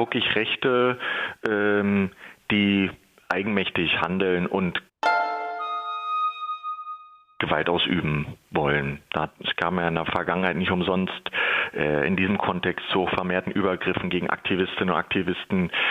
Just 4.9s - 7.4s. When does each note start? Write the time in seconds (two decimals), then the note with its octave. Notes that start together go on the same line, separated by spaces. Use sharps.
5.03 A4 F5
5.59 D#6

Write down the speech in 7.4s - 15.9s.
Gewalt ausüben wollen. Es kam ja in der Vergangenheit nicht umsonst äh, in diesem Kontext zu vermehrten Übergriffen gegen Aktivistinnen und Aktivisten